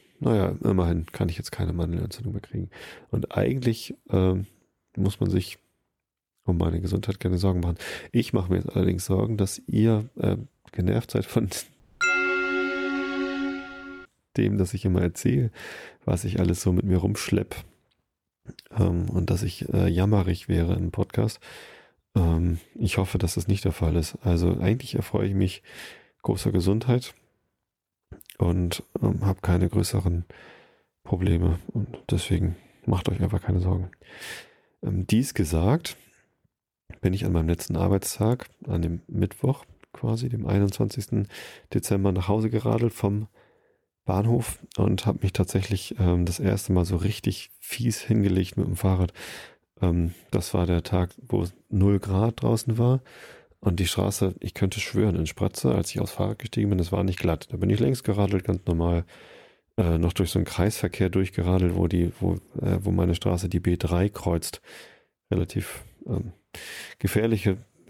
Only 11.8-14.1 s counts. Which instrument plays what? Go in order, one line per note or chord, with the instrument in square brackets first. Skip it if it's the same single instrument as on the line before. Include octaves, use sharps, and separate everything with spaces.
[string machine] C#4 F#4 [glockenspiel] F6 C7 E7